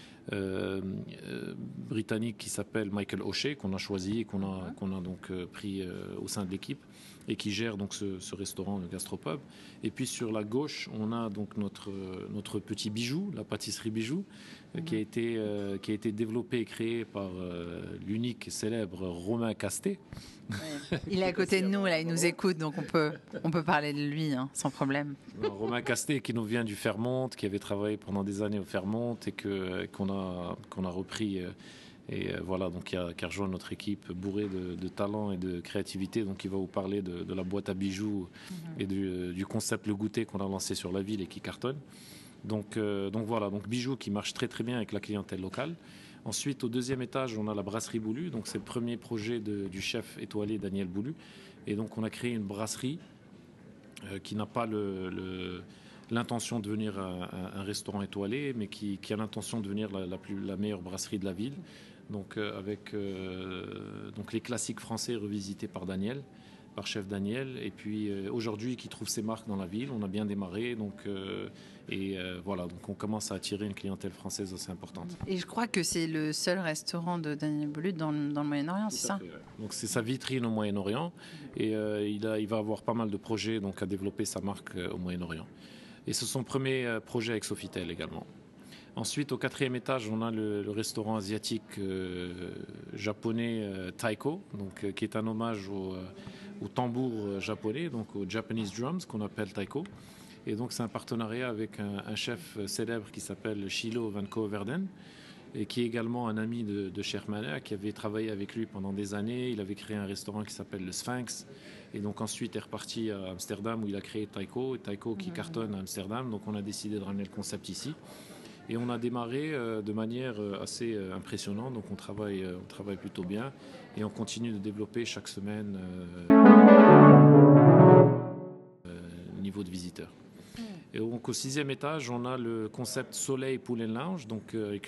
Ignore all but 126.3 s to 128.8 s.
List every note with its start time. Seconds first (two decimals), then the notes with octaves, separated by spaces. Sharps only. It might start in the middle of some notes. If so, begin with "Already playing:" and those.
Already playing: A3 C#4
126.43 G#3 B3
126.66 B3 D4
126.77 A3 C#4
126.87 D3 F#3
127.00 D3 F#3
127.11 B2 D3
127.32 C#3
127.55 B2 D3
127.66 C#3 E3
127.77 D3 F#3
127.87 D3 F#3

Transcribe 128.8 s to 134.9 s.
le niveau de visiteurs. Et donc au sixième étage, on a le concept Soleil Pool and Lounge, donc avec